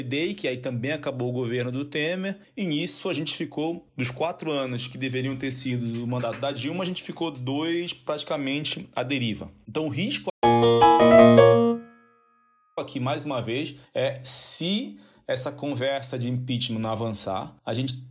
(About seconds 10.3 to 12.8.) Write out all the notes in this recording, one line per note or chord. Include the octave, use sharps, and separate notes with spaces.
A#2 G#5
A#3
E4 G#5
A#2 D#5
E5
A#2 D#5
A#3 C#5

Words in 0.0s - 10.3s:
Day, que aí também acabou o governo do Temer, e nisso a gente ficou, dos quatro anos que deveriam ter sido o mandato da Dilma, a gente ficou dois praticamente à deriva. Então o risco